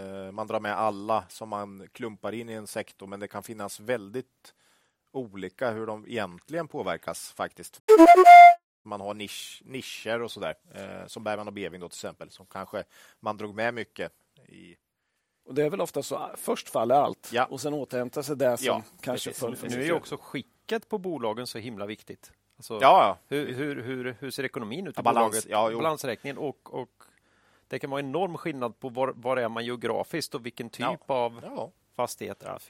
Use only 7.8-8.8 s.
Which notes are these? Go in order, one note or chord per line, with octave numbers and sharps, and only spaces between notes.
A4
E4
F5
F#4
F5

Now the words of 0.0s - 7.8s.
Eh, man drar med alla som man klumpar in i en sektor, men det kan finnas väldigt olika hur de egentligen påverkas faktiskt.